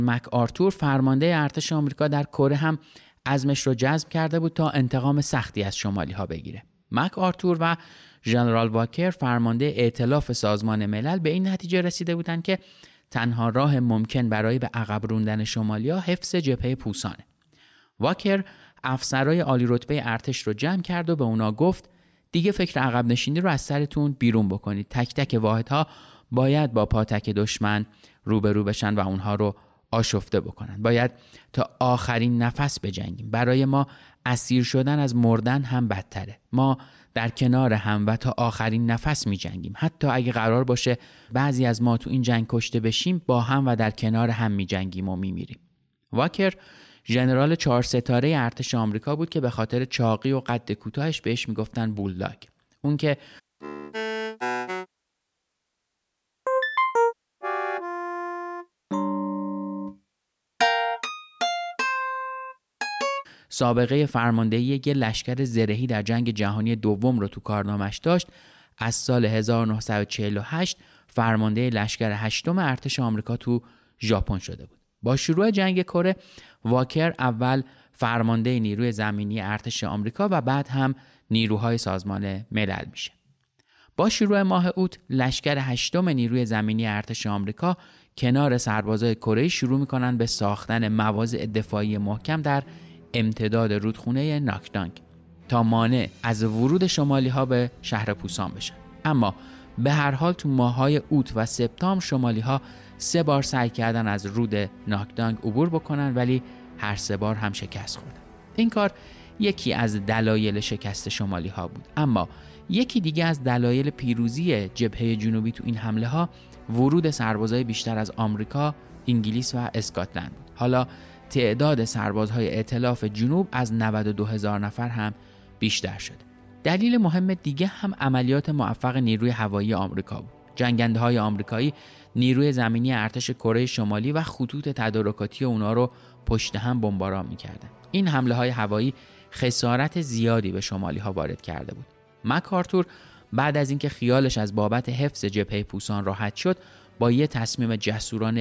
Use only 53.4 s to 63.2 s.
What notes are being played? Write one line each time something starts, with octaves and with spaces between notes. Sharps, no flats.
D2
A3
B2
F#3
C5
A6
C6
A#4
F#4 G4 D5 F5 G#5
F4
G3 D4 C#5 A#5 C6
A#4 F5 G5
D#6
F5
C5
G#5
C#5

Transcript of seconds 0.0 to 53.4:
مک آرتور فرمانده ارتش آمریکا در کره هم ازمش رو جذب کرده بود تا انتقام سختی از شمالی ها بگیره. مک آرتور و ژنرال واکر فرمانده ائتلاف سازمان ملل به این نتیجه رسیده بودند که تنها راه ممکن برای به عقب روندن شمالیا حفظ جبهه پوسانه. واکر افسرای عالی رتبه ارتش رو جمع کرد و به اونا گفت دیگه فکر عقب نشینی رو از سرتون بیرون بکنید. تک تک واحدها باید با پاتک دشمن روبرو بشن و اونها رو آشفته بکنن. باید تا آخرین نفس بجنگیم. برای ما اسیر شدن از مردن هم بدتره. ما در کنار هم و تا آخرین نفس می جنگیم حتی اگه قرار باشه بعضی از ما تو این جنگ کشته بشیم با هم و در کنار هم می جنگیم و می میریم واکر ژنرال چهار ستاره ارتش آمریکا بود که به خاطر چاقی و قد کوتاهش بهش می‌گفتن بولداگ. اون که